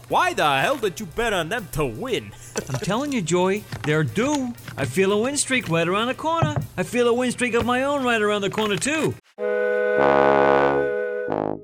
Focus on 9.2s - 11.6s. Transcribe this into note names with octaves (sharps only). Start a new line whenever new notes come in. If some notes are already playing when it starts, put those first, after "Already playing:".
G#3 B4
C#2
G#1